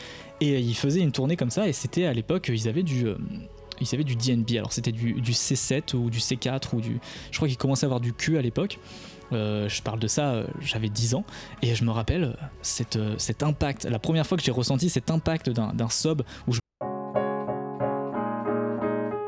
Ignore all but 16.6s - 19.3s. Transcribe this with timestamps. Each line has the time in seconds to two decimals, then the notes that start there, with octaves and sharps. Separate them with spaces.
16.81 C#3 G#3 F#4 C#5
17.14 C#3 G#3 F#4 C#5
17.47 C#3 G#3 F#4 C#5
17.80 C#3 G#3 F#4 C#5
18.12 A#2 G#3 D#4 G#4
18.45 A#2 G#3 D#4 G#4
18.78 A#2 G#3 D#4 G#4
19.11 G#4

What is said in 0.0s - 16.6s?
Et ils faisaient une tournée comme ça, et c'était à l'époque, ils avaient du. ils avaient du DNB, alors c'était du, du, C7 ou du C4 ou du. Je crois qu'ils commençaient à avoir du Q à l'époque. Euh, je parle de ça, euh, j'avais 10 ans, et je me rappelle euh, cette, cet impact, la première fois que j'ai ressenti cet impact d'un sub, où je